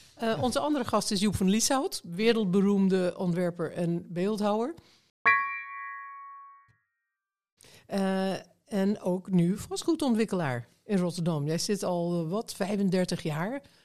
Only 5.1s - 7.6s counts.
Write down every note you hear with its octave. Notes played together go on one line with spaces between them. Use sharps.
C#6 G#6 A#6 B6 D7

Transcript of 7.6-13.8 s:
Uh, en ook nu vastgoedontwikkelaar in Rotterdam. Jij zit al, uh, wat, 35 jaar